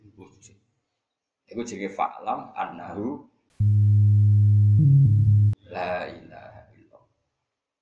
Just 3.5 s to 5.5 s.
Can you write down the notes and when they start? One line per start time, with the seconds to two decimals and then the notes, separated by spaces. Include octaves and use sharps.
3.60 G#2
4.79 D#3
4.84 C#3
5.05 G#2
5.26 G#2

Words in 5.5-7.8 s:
la ilaha illallah.